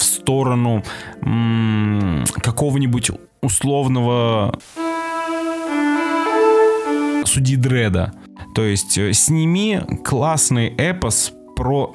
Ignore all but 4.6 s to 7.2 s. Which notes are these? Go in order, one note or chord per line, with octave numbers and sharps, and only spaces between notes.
E4
D4
E4
A4
D4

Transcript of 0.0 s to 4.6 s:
сторону какого-нибудь условного